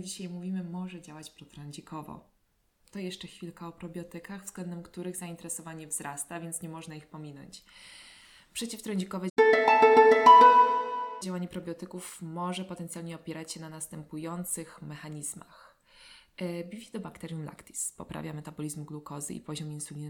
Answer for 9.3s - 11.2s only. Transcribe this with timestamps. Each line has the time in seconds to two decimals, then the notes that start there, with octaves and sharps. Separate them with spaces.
9.38 A4
9.53 E5
9.68 A5
9.82 A4
9.97 A4
10.11 E5
10.26 B5
10.41 B4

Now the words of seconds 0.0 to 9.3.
dzisiaj mówimy, może działać protrądzikowo. To jeszcze chwilka o probiotykach, względem których zainteresowanie wzrasta, więc nie można ich pominąć. Przeciwtrądzikowe